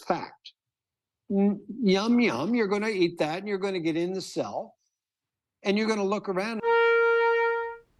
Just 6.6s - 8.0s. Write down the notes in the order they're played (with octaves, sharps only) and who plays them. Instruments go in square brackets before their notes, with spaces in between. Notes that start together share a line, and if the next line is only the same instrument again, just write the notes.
[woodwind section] A#4